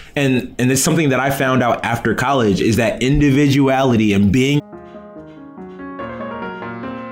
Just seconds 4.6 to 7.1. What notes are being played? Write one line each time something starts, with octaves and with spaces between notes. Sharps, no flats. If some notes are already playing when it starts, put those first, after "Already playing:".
Already playing: G#3
F3
G#3
D#3
C#4
F#3
C#4
A#2 C#5
C5
G#3 C#5
A#4
F#3 A#4
A#2
C4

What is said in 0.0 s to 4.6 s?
and and it's something that i found out after college is that individuality and being